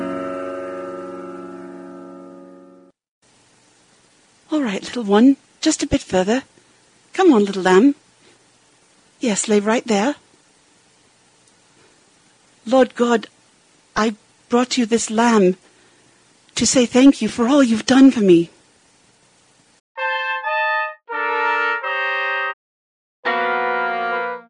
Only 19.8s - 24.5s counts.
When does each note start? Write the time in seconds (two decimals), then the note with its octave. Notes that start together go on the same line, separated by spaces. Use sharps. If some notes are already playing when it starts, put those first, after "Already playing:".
19.97 C5 A5
20.44 D#5 A5
21.09 D4 A4 A#4
21.83 G4 C5 C#5 A#5 D#6
23.25 F3 A#3 B3 F#4 B4 F5
24.11 B4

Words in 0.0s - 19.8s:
all right, little one, just a bit further. Come on, little lamb. Yes, lay right there. Lord God, I brought you this lamb to say thank you for all you've done for me.